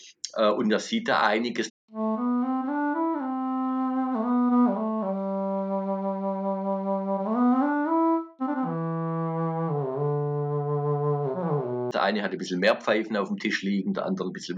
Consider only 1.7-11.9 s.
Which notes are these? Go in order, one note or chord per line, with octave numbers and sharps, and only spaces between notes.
A3
B3
C4
C4
D4
E4
D4
C4
A3
B3
B3
G3
A3
G3
G3
A3
B3
C4
D4
E4
C4
D4
C4
E3
D3
C3
D3
C3
F#3
E3
D3
C3
B2